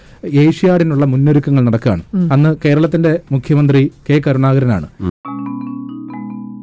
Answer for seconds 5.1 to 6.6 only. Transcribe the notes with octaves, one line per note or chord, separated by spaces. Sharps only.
B2 G#3 C#4
C#4
B3
B3
C#4
D#4
B2 G#3 B3
B3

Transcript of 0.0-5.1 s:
ഏഷ്യാഡിനുള്ള മുന്നൊരുക്കങ്ങൾ നടക്കുകയാണ്. അന്ന് കേരളത്തിന്റെ മുഖ്യമന്ത്രി കെ കരുണാകരനാണ്.